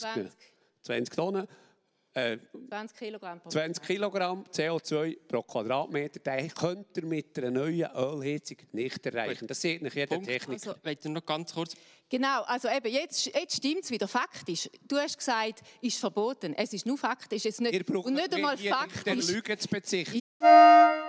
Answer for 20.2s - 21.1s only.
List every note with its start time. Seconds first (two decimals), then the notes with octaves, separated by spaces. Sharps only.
20.43 D#4 F5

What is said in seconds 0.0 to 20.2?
20. 20 Tonnen, äh, 20 Kilogramm pro 20 Kilogramm CO2 pro Quadratmeter, den könnt ihr mit einer neuen Ölheizung nicht erreichen. Das sieht nicht jeder Punkt. Techniker. Also, wollt ihr noch ganz kurz... Genau, also eben, jetzt, jetzt stimmt es wieder faktisch. Du hast gesagt, ist verboten. Es ist nur faktisch. Es ist nicht, Ihr und nicht einmal faktisch. Lüge zu bezichtigen.